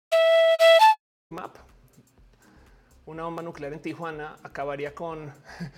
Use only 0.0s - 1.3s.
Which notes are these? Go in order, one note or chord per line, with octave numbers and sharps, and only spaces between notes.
E5
E5
A5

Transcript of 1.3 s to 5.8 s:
Map. Una bomba nuclear en Tijuana acabaría con